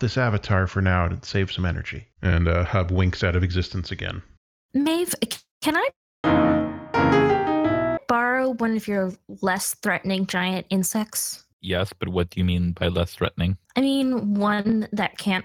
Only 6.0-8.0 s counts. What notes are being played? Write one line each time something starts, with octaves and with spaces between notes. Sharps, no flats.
F#1 F2 C#3 E3 D#4
F#1 F2 C#3 E3 A#4
G#4
G4
D#4
B1 B2 E4